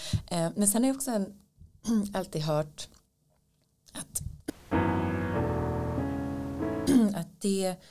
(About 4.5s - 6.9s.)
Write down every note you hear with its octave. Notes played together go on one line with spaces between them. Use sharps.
G#1 F#2 E3 B3
E1 E2 B2 A3 D4
E2 C#3 G#3 C#4
G#2 E3 A3 C#4 E4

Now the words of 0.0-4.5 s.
Eh, men sen har jag också en, alltid hört att,